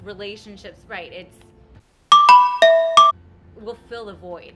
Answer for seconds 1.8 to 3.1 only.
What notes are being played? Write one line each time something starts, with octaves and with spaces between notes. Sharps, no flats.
D6
B5
E5
D6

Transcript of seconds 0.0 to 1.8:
relationships, right? It's